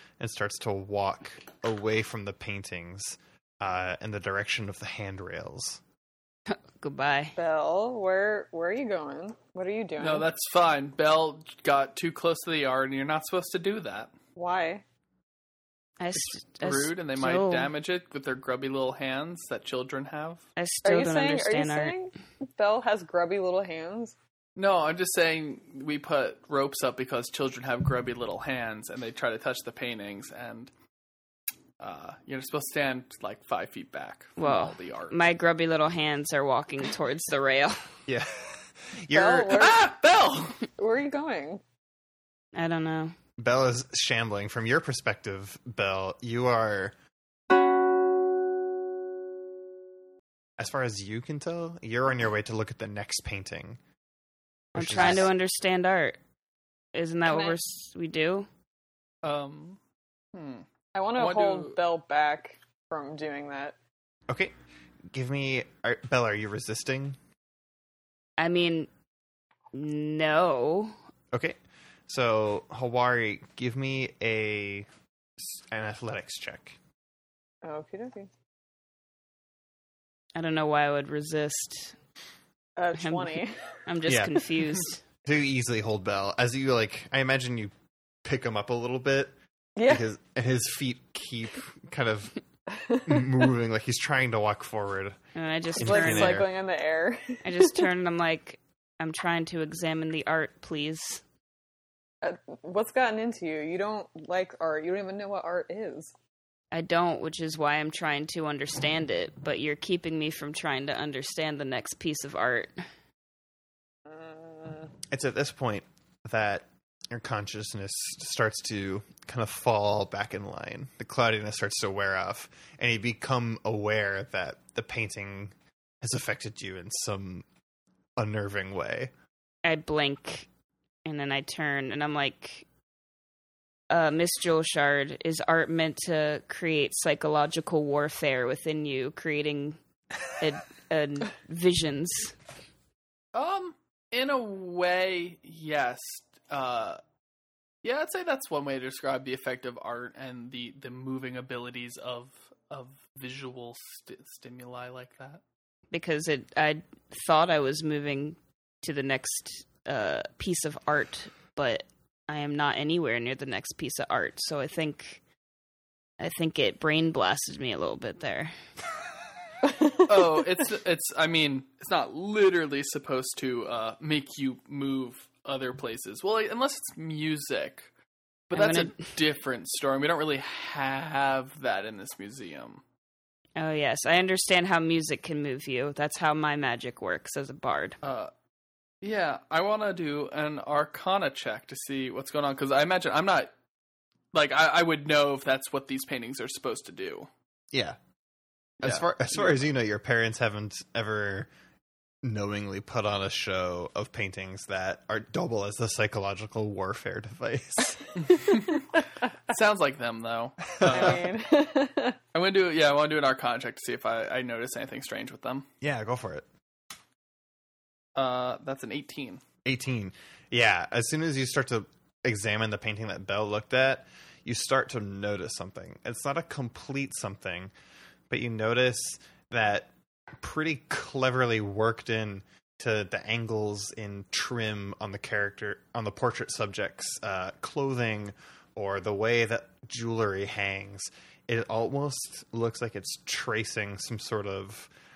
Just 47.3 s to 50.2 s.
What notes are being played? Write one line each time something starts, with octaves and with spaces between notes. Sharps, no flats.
C#4 F#4 F#5 B5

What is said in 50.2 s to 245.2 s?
as far as you can tell, you're on your way to look at the next painting. I'm trying is- to understand art. Isn't that what I- we're we do? Um, hmm. I want to hold to- Belle back from doing that. Okay, give me are, Belle. Are you resisting? I mean, no. Okay, so Hawari, give me a an athletics check. Okie dokie. I don't know why I would resist. Uh, 20. I'm just Yeah. confused. to easily hold Bell as you like. I imagine you pick him up a little bit yeah. because and his feet keep kind of moving, like he's trying to walk forward. And I just In like turn. midair. cycling in the air. I just turn and I'm like, I'm trying to examine the art, please. Uh, What's gotten into you? You don't like art. You don't even know what art is. I don't, which is why I'm trying to understand it. But you're keeping me from trying to understand the next piece of art. Uh, It's at this point that your consciousness starts to kind of fall back in line. The cloudiness starts to wear off, and you become aware that the painting has affected you in some unnerving way. I blink and then I turn and I'm like, uh, Miss Shard, is art meant to create psychological warfare within you, creating visions? Um, in a way, yes. Uh, Yeah, I'd say that's one way to describe the effect of art and the, the moving abilities of of visual st- stimuli like that. because it I thought I was moving to the next uh, piece of art, but I am not anywhere near the next piece of art. So I think I think it brain blasted me a little bit there. oh, it's it's. I mean, it's not literally supposed to uh, make you move other places. Well, unless it's music, but I'm that's gonna- a different story. We don't really have that in this museum. Oh yes, I understand how music can move you. That's how my magic works as a bard. Uh, yeah, I want to do an Arcana check to see what's going on because I imagine I'm not like I, I would know if that's what these paintings are supposed to do. Yeah. As Yeah. far as far as you know, your parents haven't ever knowingly put on a show of paintings that are double as the psychological warfare device. Sounds like them though. Uh, I mean, I'm gonna do yeah. I want to do an Arcana check to see if I, I notice anything strange with them. yeah, go for it. Uh, that's an 18. 18. Yeah, as soon as you start to examine the painting that Bell looked at, you start to notice something. It's not a complete something, but you notice that pretty cleverly worked in to the angles in trim on the character on the portrait subject's uh, clothing or the way that jewelry hangs. It almost looks like it's tracing some sort of